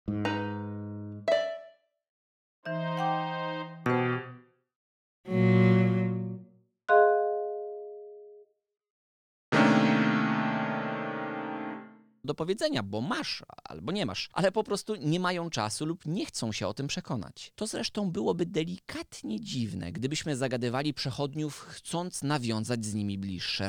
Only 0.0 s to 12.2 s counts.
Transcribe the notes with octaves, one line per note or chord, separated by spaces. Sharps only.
G#2
D#4 B4 A#5
D5 E5
E3 D#4 C5 E5
F#5 G5 D6
B2 G4 C5 G6
A#2 F#3
G#4 D#5 F5 C6 F#6
C3 D#3 A3 A#3 C#4 D4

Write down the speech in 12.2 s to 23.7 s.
do powiedzenia, bo masz albo nie masz, ale po prostu nie mają czasu lub nie chcą się o tym przekonać. To zresztą byłoby delikatnie dziwne, gdybyśmy zagadywali przechodniów, chcąc nawiązać z nimi bliższe